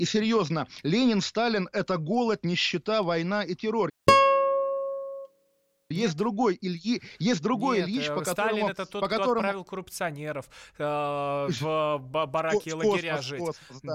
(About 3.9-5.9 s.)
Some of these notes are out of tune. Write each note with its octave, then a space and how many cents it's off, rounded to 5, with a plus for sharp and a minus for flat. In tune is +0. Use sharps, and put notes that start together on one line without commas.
C#5 -25